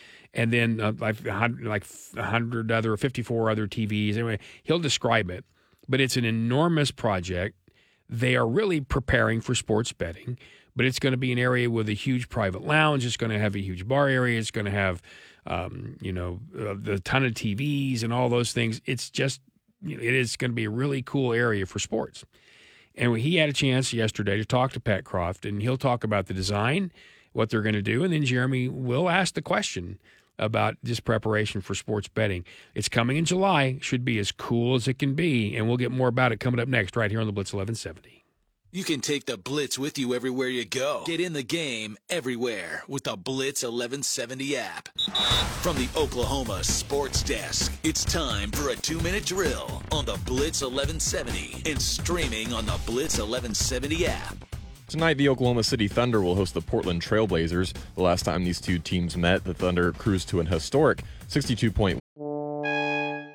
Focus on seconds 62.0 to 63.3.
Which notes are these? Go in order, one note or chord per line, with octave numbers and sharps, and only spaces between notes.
D3
G#5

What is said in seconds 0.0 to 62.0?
And then uh, like like hundred other, fifty four other TVs. Anyway, he'll describe it, but it's an enormous project. They are really preparing for sports betting, but it's going to be an area with a huge private lounge. It's going to have a huge bar area. It's going to have, um, you know, a, a ton of TVs and all those things. It's just, you know, it is going to be a really cool area for sports. And he had a chance yesterday to talk to Pat Croft, and he'll talk about the design, what they're going to do, and then Jeremy will ask the question about this preparation for sports betting. It's coming in July, should be as cool as it can be, and we'll get more about it coming up next right here on the Blitz 1170. You can take the Blitz with you everywhere you go. Get in the game everywhere with the Blitz 1170 app. From the Oklahoma Sports Desk, it's time for a two minute drill on the Blitz 1170 and streaming on the Blitz 1170 app. Tonight, the Oklahoma City Thunder will host the Portland Trailblazers. The last time these two teams met, the Thunder cruised to an historic 62 point